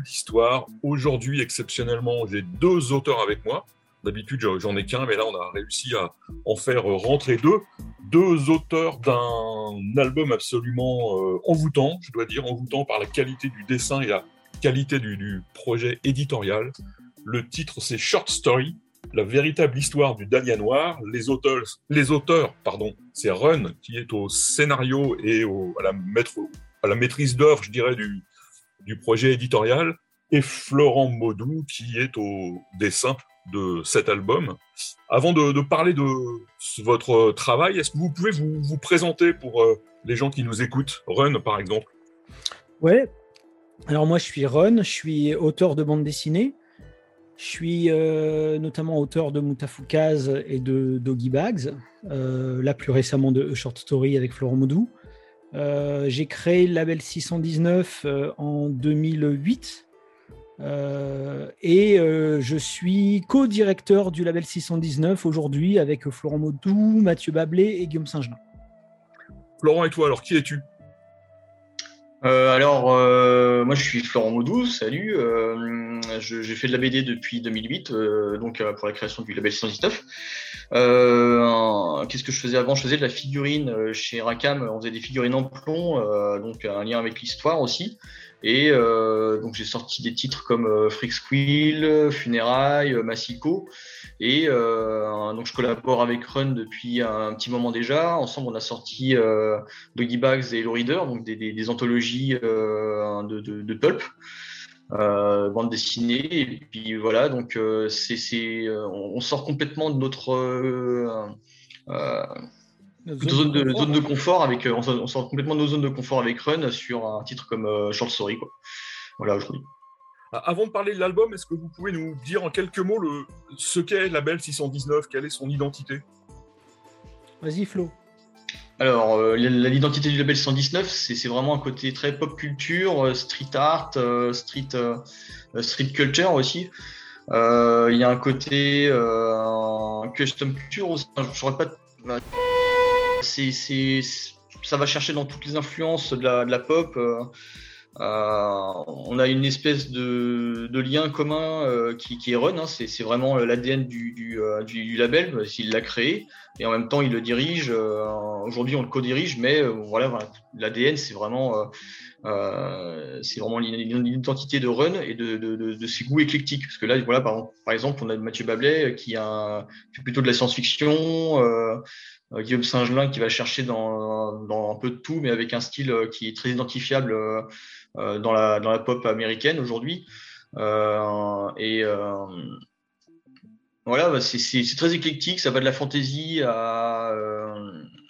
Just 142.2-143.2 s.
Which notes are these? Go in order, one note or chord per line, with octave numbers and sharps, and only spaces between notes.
B4